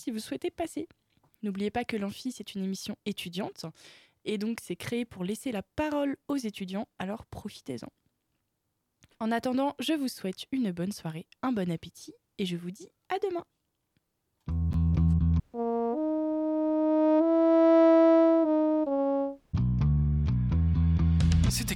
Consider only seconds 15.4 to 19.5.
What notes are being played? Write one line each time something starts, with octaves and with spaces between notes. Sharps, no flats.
A#3
D#4
E4
D#4
C#4